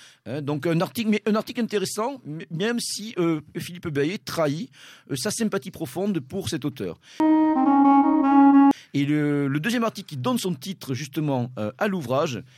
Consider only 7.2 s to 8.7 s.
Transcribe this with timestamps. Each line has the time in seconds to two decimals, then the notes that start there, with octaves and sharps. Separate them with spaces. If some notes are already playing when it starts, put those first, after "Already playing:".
Already playing: D#4
7.56 C4
7.65 C#4
7.84 C#4
8.03 D#4
8.23 C#4
8.53 C#4